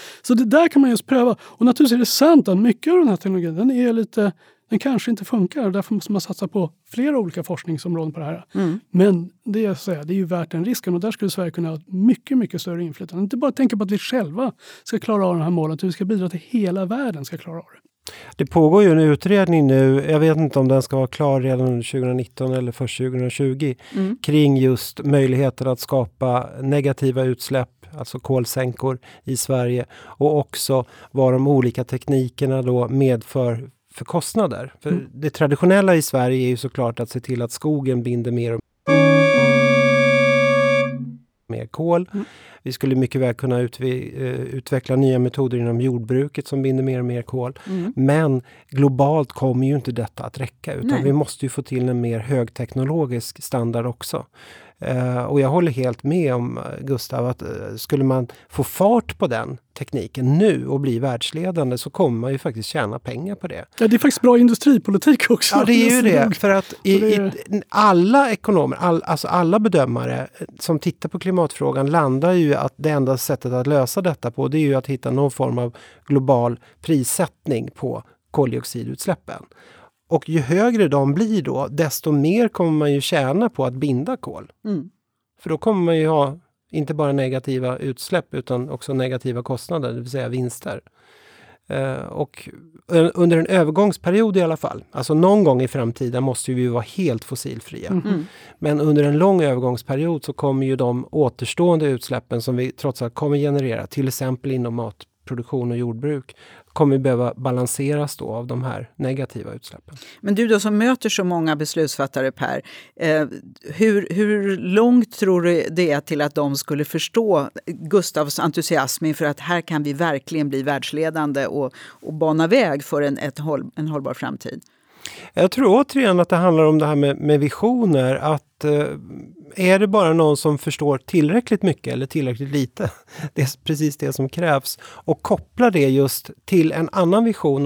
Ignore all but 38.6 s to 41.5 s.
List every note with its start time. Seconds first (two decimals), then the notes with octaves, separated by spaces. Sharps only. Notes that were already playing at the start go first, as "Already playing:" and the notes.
38.88 D#3 C#4 D#4 C#5 D6
39.34 C#3 A#3 B3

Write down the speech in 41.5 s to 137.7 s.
mer kol. Mm. Vi skulle mycket väl kunna eh, utveckla nya metoder inom jordbruket som binder mer och mer kol. Mm. Men globalt kommer ju inte detta att räcka utan Nej. vi måste ju få till en mer högteknologisk standard också. Uh, och jag håller helt med om eh, Gustav att uh, skulle man få fart på den tekniken nu och bli världsledande så kommer man ju faktiskt tjäna pengar på det. Ja, det är faktiskt bra industripolitik också. Ja, det är ju det. För att i, i, alla ekonomer, all, alltså alla bedömare som tittar på klimatfrågan landar ju att det enda sättet att lösa detta på det är ju att hitta någon form av global prissättning på koldioxidutsläppen. Och ju högre de blir då, desto mer kommer man ju tjäna på att binda kol. Mm. För då kommer man ju ha inte bara negativa utsläpp utan också negativa kostnader, det vill säga vinster. Uh, och under en övergångsperiod i alla fall, alltså någon gång i framtiden måste vi vara helt fossilfria. Mm. mm. Men under en lång övergångsperiod så kommer ju de återstående utsläppen som vi trots allt kommer generera, till exempel inom produktion och jordbruk, kommer behöva balanseras då av de här negativa utsläppen. Men du då som möter så många beslutsfattare Per, eh, hur, hur långt tror du det är till att de skulle förstå Gustavs entusiasm inför att här kan vi verkligen bli världsledande och, och bana väg för en, ett håll, en hållbar framtid? Jag tror återigen att det handlar om det här med, med visioner. Att eh, är det bara någon som förstår tillräckligt mycket eller tillräckligt lite, det är precis det som krävs, och koppla det just till en annan vision.